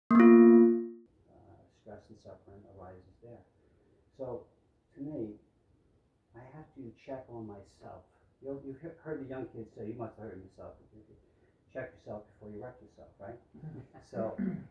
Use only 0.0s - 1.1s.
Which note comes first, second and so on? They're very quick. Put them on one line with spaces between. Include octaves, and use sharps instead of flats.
A#3 B3 F4